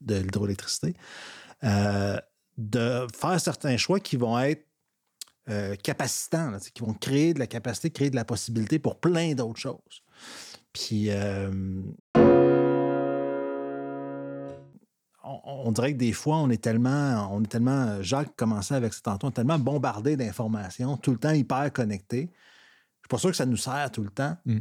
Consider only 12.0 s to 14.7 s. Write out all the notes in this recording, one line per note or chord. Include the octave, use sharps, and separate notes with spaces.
C#3 B3 F4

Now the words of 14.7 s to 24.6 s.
on, on, dirait que des fois, on est tellement, on est tellement, Jacques commençait avec cet tantôt, tellement bombardé d'informations, tout le temps hyper connecté pas sûr que ça nous sert tout le temps mm.